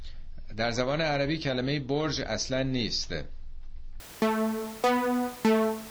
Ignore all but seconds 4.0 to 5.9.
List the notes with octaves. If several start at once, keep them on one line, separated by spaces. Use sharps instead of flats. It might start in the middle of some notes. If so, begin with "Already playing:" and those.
A3
B3
A3